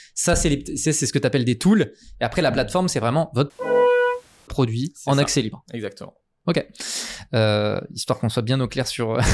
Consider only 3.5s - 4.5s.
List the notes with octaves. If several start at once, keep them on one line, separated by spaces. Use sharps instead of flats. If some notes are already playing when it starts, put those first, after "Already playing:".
D#3 A3 C4 B4